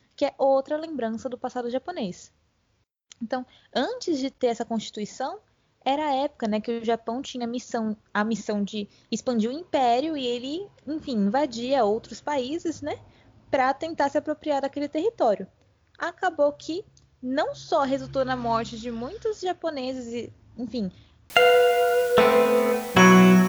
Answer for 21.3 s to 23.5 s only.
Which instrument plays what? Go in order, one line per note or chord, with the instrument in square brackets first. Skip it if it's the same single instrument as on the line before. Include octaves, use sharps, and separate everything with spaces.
[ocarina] B4 [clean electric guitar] F5
[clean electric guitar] A3 B3 C4
[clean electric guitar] B2 E4 F#4 [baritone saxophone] F#3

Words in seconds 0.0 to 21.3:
que é outra lembrança do passado japonês. Então, antes de ter essa constituição, era a época, né, que o Japão tinha a missão, a missão de expandir o império e ele, enfim, invadia outros países, né, para tentar se apropriar daquele território. Acabou que não só resultou na morte de muitos japoneses e, enfim,